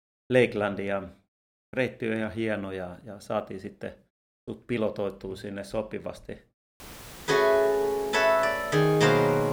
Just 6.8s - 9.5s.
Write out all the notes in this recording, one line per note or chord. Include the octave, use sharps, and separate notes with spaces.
A3 C#4 F#4 G#4 B4
A4 B4 C#5 E5 F#5
D5
D#3 G#4
B2 F#3 A#3 C5 F5